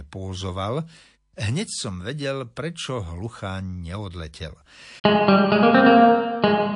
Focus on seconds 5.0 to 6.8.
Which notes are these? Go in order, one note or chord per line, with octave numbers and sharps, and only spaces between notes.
G#3
G3
G#3
A#3
C4
A#3
G#3